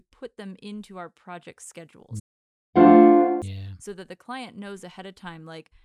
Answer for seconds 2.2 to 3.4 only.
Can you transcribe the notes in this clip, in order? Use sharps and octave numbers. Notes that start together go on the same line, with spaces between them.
A3 D4 F4 C5 D5 F#5